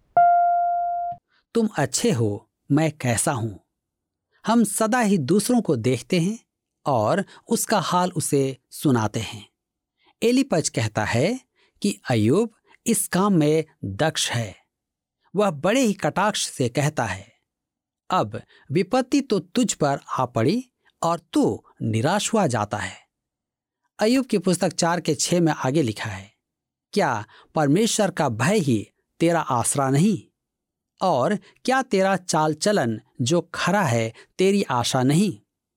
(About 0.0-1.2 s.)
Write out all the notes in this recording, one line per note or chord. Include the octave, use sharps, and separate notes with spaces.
F5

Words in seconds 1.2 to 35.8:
तुम अच्छे हो, मैं कैसा हूँ? हम सदा ही दूसरों को देखते हैं और उसका हाल उसे सुनाते हैं। एलिपज कहता है कि अयुब इस काम में दक्ष है। वह बड़े ही कटाक्ष से कहता है, अब विपत्ति तो तुझ पर आ पड़ी और तू निराश हुआ जाता है। अयुब की पुस्तक चार के छह में आगे लिखा है, क्या परमेश्वर का भय ही तेरा आसरा नहीं? और क्या तेरा चाल चलन जो खरा है तेरी आशा नहीं?